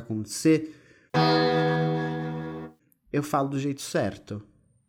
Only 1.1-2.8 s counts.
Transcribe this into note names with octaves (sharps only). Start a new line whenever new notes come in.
D#2 B3